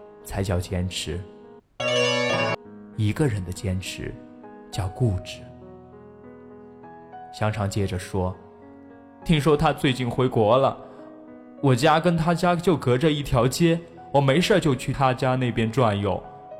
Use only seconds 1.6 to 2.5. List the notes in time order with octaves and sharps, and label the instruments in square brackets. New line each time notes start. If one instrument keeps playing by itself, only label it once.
[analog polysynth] B2 C#5
D5
C#5
D5
A2 E3 C#5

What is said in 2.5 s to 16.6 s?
一个人的坚持叫固执。香肠接着说：“听说他最近回国了，我家跟他家就隔着一条街，我没事就去他家那边转悠。